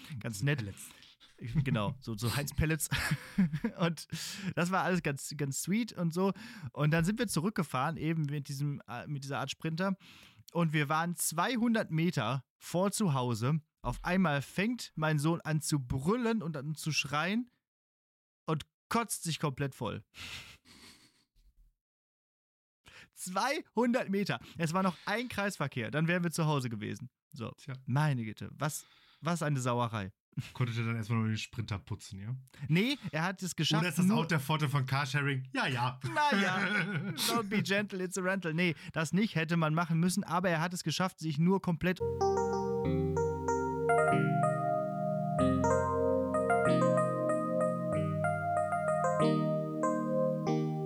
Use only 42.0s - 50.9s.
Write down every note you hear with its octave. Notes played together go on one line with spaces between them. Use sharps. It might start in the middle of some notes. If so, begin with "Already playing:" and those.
Already playing: F2 C3 G3 A#4
G4
A#4
G4
F2 D#3 C4
A#4
A#4
F5
D#5
C3 D#3 G3 F5
D#5
F2 C3 G3 C4 D#5
A#4
C5
D#5
F5
C3 F3 A#3 D#4 D#5
C5
D#5
D#5
D#5
G2 D#3 G3 D#5
F5
D#5
F5
D#5
C5
D#3 G3 A#3 D#4 D#5
C5
D#3 A#3 D#4 G4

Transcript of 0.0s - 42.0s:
Ganz nett. Pellets. Genau, so, so Heinz-Pellets. und das war alles ganz, ganz sweet und so. Und dann sind wir zurückgefahren, eben mit, diesem, äh, mit dieser Art Sprinter. Und wir waren 200 Meter vor zu Hause. Auf einmal fängt mein Sohn an zu brüllen und an zu schreien und kotzt sich komplett voll. 200 Meter. Es war noch ein Kreisverkehr, dann wären wir zu Hause gewesen. So, Tja. meine Güte, was, was eine Sauerei. Konntet ihr dann erstmal nur den Sprinter putzen, ja? Nee, er hat es geschafft. Oder ist das auch der Vorteil von Carsharing? Ja, ja. Naja, don't be gentle, it's a rental. Nee, das nicht hätte man machen müssen, aber er hat es geschafft, sich nur komplett